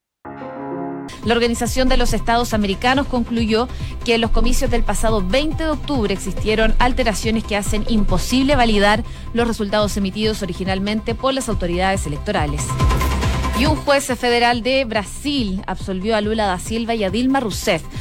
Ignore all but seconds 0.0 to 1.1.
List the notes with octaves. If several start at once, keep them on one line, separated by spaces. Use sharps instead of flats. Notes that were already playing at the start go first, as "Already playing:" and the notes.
C#2
C4
C#3
F3